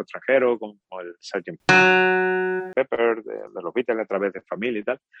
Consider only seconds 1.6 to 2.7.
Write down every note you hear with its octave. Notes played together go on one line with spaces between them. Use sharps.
F#3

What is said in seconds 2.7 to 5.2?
Pepper de, los Beatles a través de familia y tal.